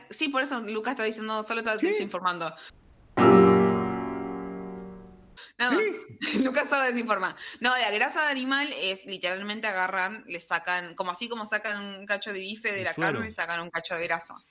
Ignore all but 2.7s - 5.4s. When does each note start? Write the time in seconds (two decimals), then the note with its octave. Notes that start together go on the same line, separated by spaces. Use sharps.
3.17 F#2 A#2 G4 D6 E6